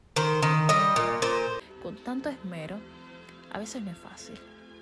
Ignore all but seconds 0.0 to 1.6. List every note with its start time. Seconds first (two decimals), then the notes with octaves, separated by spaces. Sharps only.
0.16 D#3 C5
0.42 D#3
0.69 G3 D#5
0.96 A#2
1.22 A#2 C5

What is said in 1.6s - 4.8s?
con tanto esmero, a veces no es fácil,